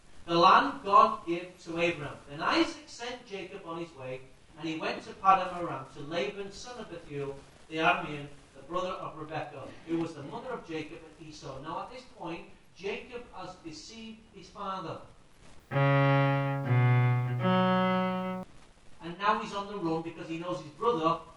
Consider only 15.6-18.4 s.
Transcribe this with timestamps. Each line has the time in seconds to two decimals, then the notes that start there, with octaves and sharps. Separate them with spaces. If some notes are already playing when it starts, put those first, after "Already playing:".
15.72 C#3
16.64 B2
17.41 F#3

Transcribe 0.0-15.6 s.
the land God gave to Abraham. Then Isaac sent Jacob on his way, and he went to Paddan Aram to Laban, son of Bethuel, the Aramean, the brother of Rebekah, who was the mother of Jacob and Esau. Now at this point, Jacob has deceived his father.